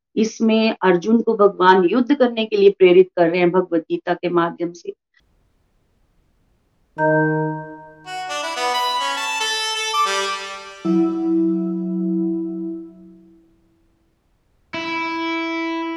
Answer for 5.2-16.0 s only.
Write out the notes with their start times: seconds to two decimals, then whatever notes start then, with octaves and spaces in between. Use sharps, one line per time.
6.98 D#3 D#5 A#5 G6
8.06 F#4
8.29 D4
8.43 E4
8.57 B3
8.74 B5
9.00 C#4
9.17 A5
9.40 A4
9.76 A4
9.94 D6
10.06 G3
10.85 F#3 E4
14.74 E4